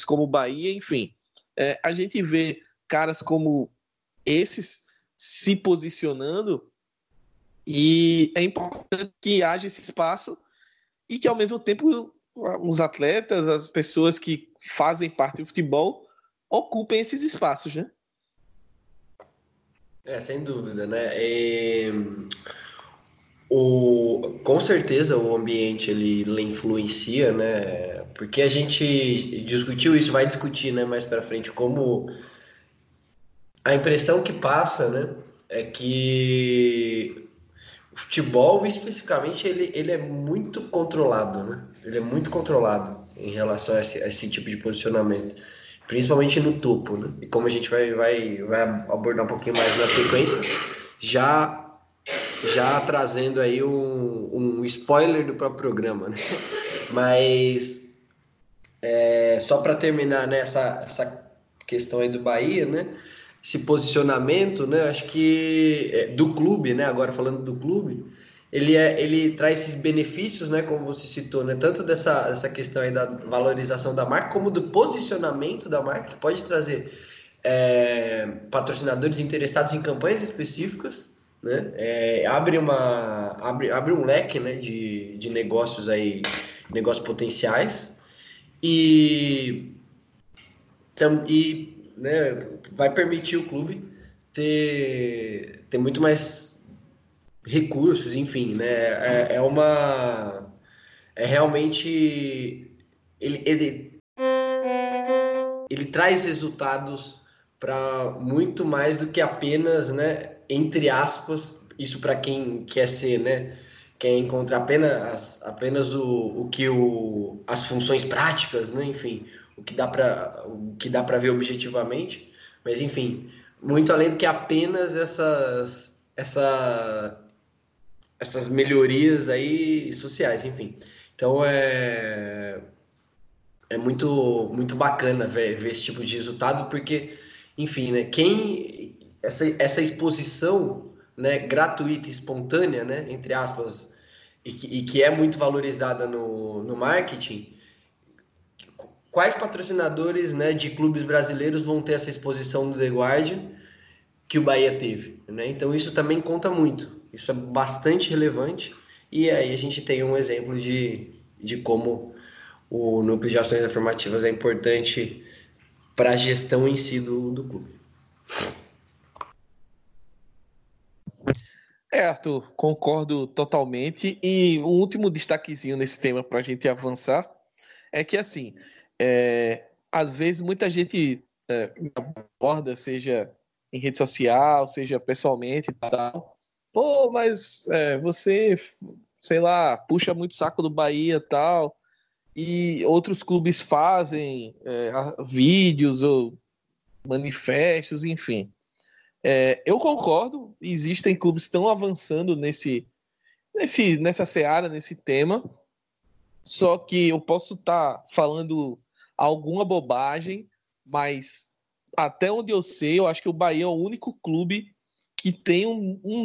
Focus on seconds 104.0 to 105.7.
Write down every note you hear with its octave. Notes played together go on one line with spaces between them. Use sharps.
C4
B3
C4